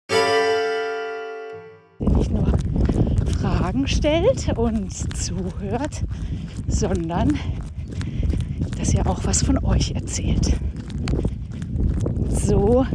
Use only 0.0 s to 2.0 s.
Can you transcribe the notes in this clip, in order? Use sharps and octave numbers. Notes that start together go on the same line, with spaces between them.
C#4 G4 A4 F5 B5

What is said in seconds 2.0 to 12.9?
ihr nicht nur Fragen stellt und zuhört, sondern dass ihr auch was von euch erzählt. So